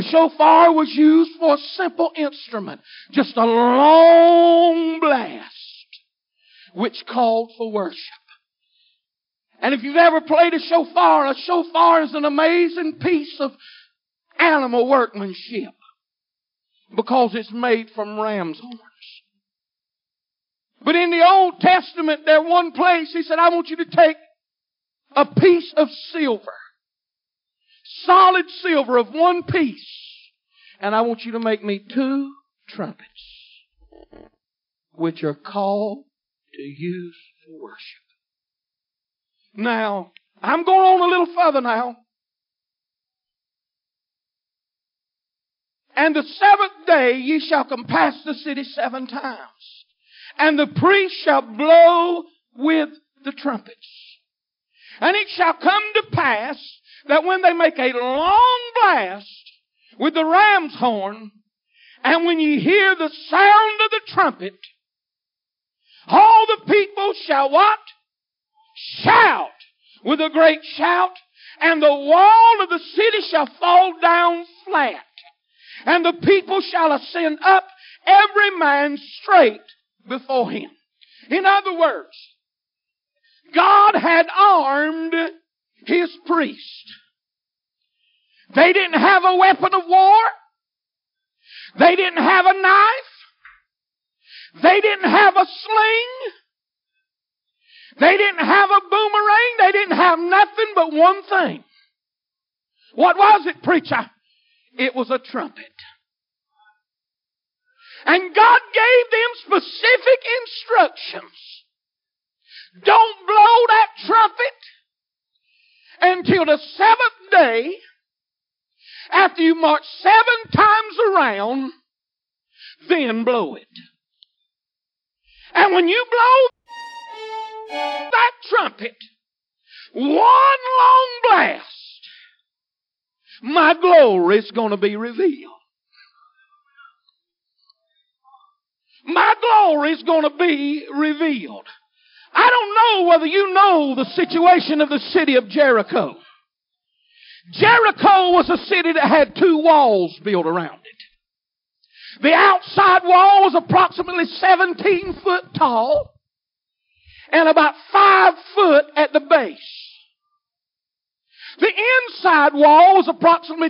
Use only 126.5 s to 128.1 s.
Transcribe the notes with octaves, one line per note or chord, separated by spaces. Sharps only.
A#5
A4
D4 F#5 G#5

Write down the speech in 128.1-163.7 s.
that trumpet, one long blast, my glory is going to be revealed. My glory is going to be revealed. I don't know whether you know the situation of the city of Jericho. Jericho was a city that had two walls built around it. The outside wall was approximately 17 foot tall and about five foot at the base. The inside wall was approximately